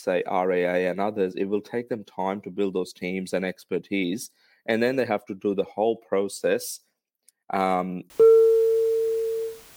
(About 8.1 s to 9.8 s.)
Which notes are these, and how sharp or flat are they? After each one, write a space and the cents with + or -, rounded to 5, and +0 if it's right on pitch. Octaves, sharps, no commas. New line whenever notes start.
A4 +40